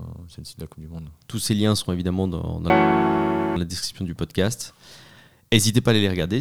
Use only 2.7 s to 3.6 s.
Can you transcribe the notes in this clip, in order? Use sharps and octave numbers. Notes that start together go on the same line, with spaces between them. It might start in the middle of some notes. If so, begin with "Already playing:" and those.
Already playing: F#2 E3 A3 C#4 F#5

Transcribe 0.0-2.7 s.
c'est le site de la Coupe du Monde Tous ces liens sont évidemment dans, dans